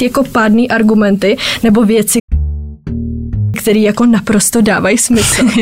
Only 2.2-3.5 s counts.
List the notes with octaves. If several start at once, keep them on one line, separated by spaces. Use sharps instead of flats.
D2
D#1
G#2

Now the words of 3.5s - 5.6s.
které jako naprosto dávají smysl.